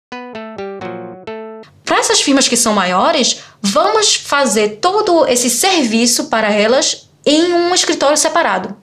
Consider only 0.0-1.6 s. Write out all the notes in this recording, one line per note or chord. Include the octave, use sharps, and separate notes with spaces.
B3 B4
A3 A4
G3 G4
A#2 F3 F#3 F#4
A3 A4